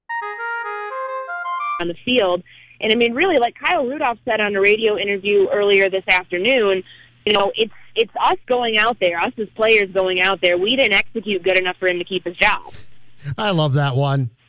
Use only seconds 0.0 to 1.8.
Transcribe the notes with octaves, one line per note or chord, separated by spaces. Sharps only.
A#5
G#4
A#4
G#4
C5
C5
F5
C6
D6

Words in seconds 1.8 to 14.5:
on the field. And I mean, really, like Kyle Rudolph said on a radio interview earlier this afternoon, you know, it's it's us going out there, us as players going out there. We didn't execute good enough for him to keep his job. I love that one.